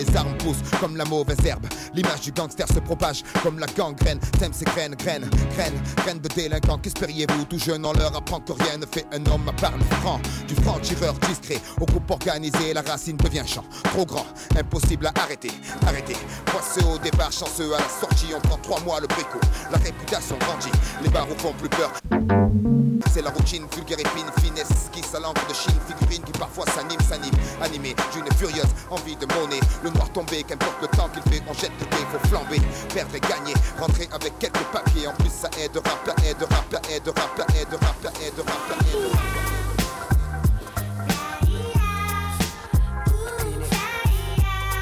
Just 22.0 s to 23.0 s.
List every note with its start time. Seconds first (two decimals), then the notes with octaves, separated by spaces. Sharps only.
22.04 E2
22.11 F2 A3
22.21 F#2
22.29 G2
22.38 G#3
22.48 G2
22.65 C#3 A#3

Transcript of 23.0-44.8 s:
C'est la routine, vulgaire épine, finesse, qui à de Chine, figurine qui parfois s'anime, s'anime, animé d'une furieuse envie de monnaie. Le noir tombé, qu'importe le temps qu'il fait, on jette le dé, faut flamber, perdre et gagner, rentrer avec quelques papiers. En plus, ça aide, rap, aide, rap, aide, rap, aide, rap, aide, rap, aide, rap.